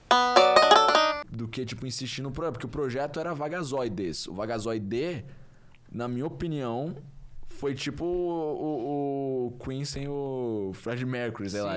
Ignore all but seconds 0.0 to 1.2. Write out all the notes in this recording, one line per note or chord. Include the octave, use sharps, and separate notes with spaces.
B3
F#3 D5
D#5
D4
G#4
A4
D4
D#4